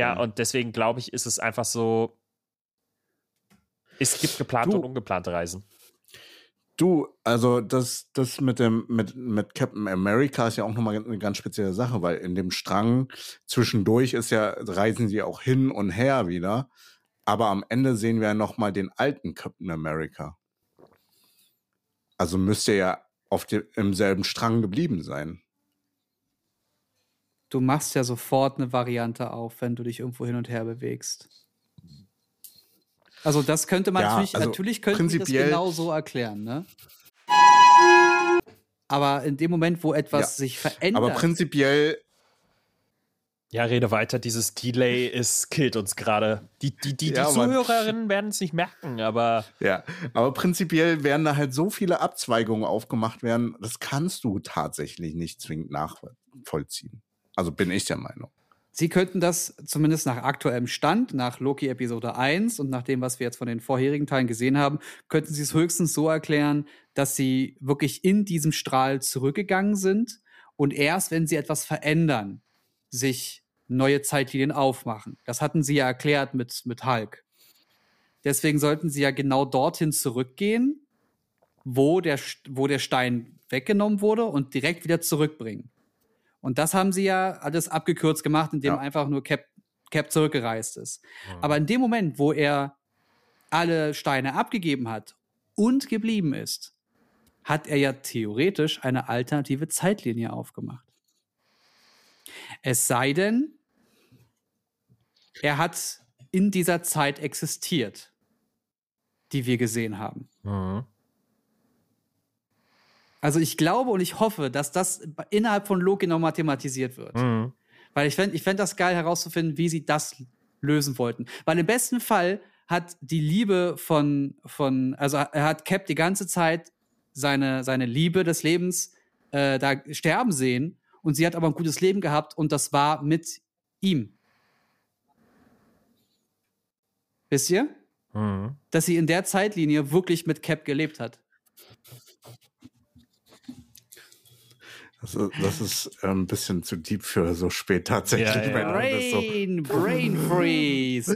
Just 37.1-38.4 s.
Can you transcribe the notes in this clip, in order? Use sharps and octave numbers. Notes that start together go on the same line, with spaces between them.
G#5 B5
F4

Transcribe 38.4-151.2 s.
Aber in dem Moment, wo etwas ja, sich verändert. Aber prinzipiell. Ja, rede weiter. Dieses Delay ist, killt uns gerade. Die, die, die, ja, die Zuhörerinnen werden es nicht merken, aber. Ja, aber prinzipiell werden da halt so viele Abzweigungen aufgemacht werden, das kannst du tatsächlich nicht zwingend nachvollziehen. Also bin ich der Meinung. Sie könnten das zumindest nach aktuellem Stand, nach Loki Episode 1 und nach dem, was wir jetzt von den vorherigen Teilen gesehen haben, könnten Sie es höchstens so erklären, dass Sie wirklich in diesem Strahl zurückgegangen sind und erst, wenn Sie etwas verändern, sich neue Zeitlinien aufmachen. Das hatten Sie ja erklärt mit, mit Hulk. Deswegen sollten Sie ja genau dorthin zurückgehen, wo der, wo der Stein weggenommen wurde und direkt wieder zurückbringen. Und das haben sie ja alles abgekürzt gemacht, indem ja. einfach nur Cap, Cap zurückgereist ist. Mhm. Aber in dem Moment, wo er alle Steine abgegeben hat und geblieben ist, hat er ja theoretisch eine alternative Zeitlinie aufgemacht. Es sei denn, er hat in dieser Zeit existiert, die wir gesehen haben. Mhm. Also ich glaube und ich hoffe, dass das innerhalb von Loki noch mathematisiert wird. Mhm. Weil ich fände ich fänd das geil herauszufinden, wie sie das lösen wollten. Weil im besten Fall hat die Liebe von, von, also er hat Cap die ganze Zeit seine, seine Liebe des Lebens äh, da sterben sehen und sie hat aber ein gutes Leben gehabt und das war mit ihm. Wisst ihr? Mhm. Dass sie in der Zeitlinie wirklich mit Cap gelebt hat. Das ist, das ist ein bisschen zu deep für so spät tatsächlich. Ja, ja. das so- Brain, Brain Freeze.